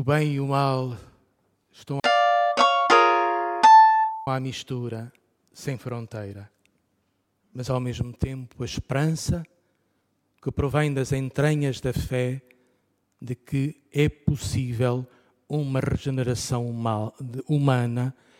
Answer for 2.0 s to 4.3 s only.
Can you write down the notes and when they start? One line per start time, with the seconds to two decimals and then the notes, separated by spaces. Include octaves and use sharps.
2.04 D5 F5
2.57 C#5 F5 C#6
2.90 F4 G#4 A#4 C#5
3.63 A5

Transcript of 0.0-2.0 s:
bem e o mal estão